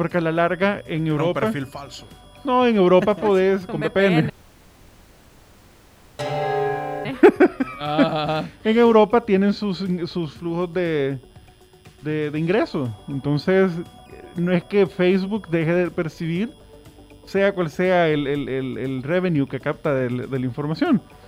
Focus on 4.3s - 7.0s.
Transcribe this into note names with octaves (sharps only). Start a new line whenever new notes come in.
D3 C4 G#4